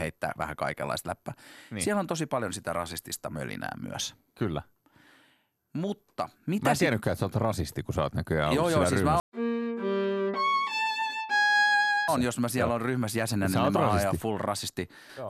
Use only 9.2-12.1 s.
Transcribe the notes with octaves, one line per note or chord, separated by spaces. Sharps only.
A#3
G3
C#6
A5
G#5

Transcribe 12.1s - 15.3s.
oon, jos mä siellä on ryhmässä jäsenenä, Sä niin mä oon full rasisti. Joo.